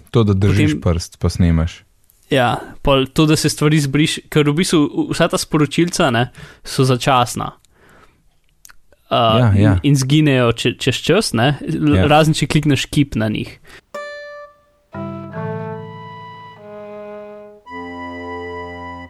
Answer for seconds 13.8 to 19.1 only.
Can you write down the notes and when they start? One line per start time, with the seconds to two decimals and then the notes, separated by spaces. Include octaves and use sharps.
13.94 D5
14.94 G2 C#3 G3 E4
15.33 A2 D3 E3 A3
15.77 B5
16.61 G#3
17.66 F2 B5